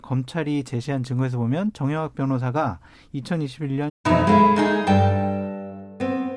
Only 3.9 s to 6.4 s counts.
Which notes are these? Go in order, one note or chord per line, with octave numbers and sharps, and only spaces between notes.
F2 B2 E3 D#4 E5
G#3 E4 A4 E5 F5
A#2 D#4 G#4
G2 G3 A4 G5
B3 C4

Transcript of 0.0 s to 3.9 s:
검찰이 제시한 증거에서 보면 정영학 변호사가 2021년